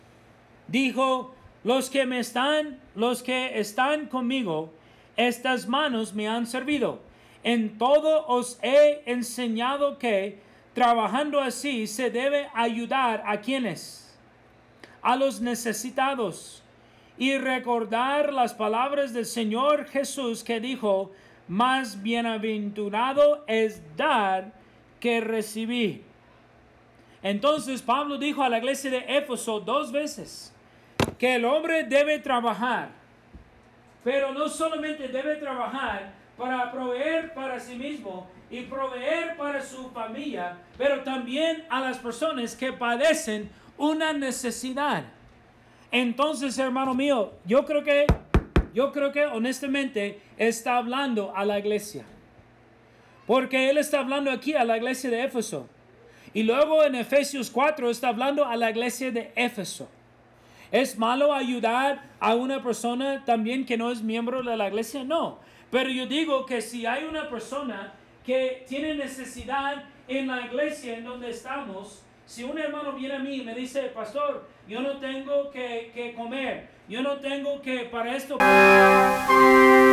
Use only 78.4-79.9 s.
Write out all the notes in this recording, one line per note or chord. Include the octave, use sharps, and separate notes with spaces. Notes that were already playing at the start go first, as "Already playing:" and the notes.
Already playing: G3 C4 G4 G#5
C4 G4 C6